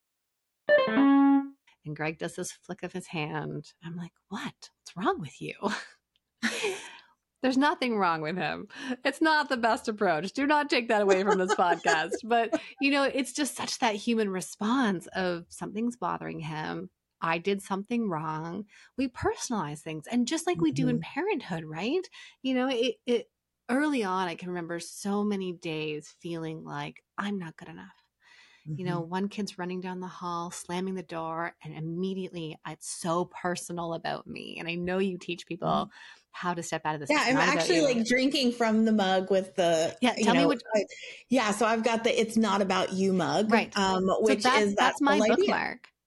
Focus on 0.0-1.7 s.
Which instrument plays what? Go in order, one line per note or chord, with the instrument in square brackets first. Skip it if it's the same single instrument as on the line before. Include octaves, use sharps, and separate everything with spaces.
[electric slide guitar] D5
C5
A3
C#4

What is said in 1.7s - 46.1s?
and greg does this flick of his hand i'm like what what's wrong with you there's nothing wrong with him it's not the best approach do not take that away from this podcast but you know it's just such that human response of something's bothering him I did something wrong. We personalize things. And just like we do in mm-hmm. parenthood, right? You know, it, it early on, I can remember so many days feeling like I'm not good enough. Mm-hmm. You know, mm-hmm. one kid's running down the hall, slamming the door, and immediately it's so personal about me. And I know you teach people mm-hmm. how to step out of this. Yeah, I'm actually like drinking from the mug with the yeah. Tell know, me what. yeah, so I've got the "It's Not About You" mug, right? Um, which so that's, is that that's my bookmark.